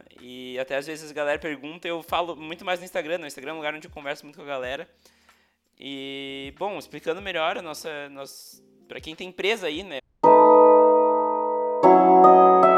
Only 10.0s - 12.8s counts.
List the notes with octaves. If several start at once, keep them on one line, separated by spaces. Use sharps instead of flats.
A3 D#4 B4
F#3 C#4 E4 C#5
D#5
E5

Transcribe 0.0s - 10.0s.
E até às vezes a galera pergunta, eu falo muito mais no Instagram. No Instagram é um lugar onde eu converso muito com a galera. E, bom, explicando melhor a nossa, nossa para quem tem empresa aí, né?